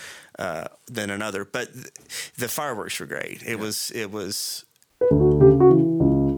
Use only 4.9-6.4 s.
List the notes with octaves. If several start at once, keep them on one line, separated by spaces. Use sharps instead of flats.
B4
D2
F#4
C#3 G4
F#4
E3
C#2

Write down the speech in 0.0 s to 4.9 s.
uh, than another. But th- the fireworks were great. It was it was